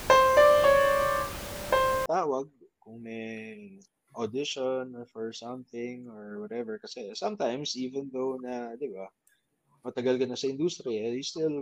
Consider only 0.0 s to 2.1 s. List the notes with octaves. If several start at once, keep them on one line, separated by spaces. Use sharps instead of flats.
C5
D5
C#5
C5